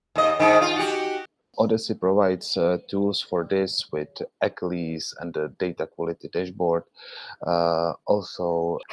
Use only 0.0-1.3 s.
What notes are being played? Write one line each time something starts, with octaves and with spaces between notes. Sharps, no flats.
D#2 D#5
G#2 D#3
F4
F#4 G4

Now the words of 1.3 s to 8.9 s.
OHDSI provides uh, tools for this with Achilles and the data quality dashboard. Uh, also,